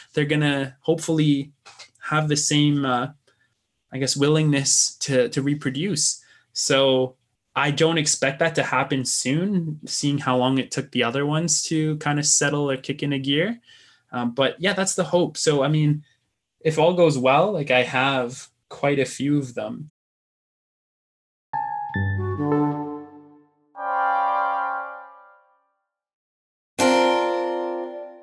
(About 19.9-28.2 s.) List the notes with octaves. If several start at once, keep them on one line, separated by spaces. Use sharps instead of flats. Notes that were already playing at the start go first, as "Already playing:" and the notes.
G#5 A5
G2 A6
F#4
D3
A4
C#4 C5 D5 F5 G5 B5
C4 D4 F4 A#4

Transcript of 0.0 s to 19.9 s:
they're gonna hopefully have the same, uh, I guess, willingness to to reproduce. So I don't expect that to happen soon, seeing how long it took the other ones to kind of settle or kick in a gear. Um, but yeah, that's the hope. So I mean, if all goes well, like I have quite a few of them.